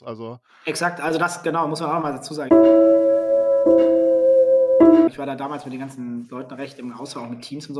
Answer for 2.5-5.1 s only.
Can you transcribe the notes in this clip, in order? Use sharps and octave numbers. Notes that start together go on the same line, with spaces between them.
E4 C#5
E4 C5
D#4 E4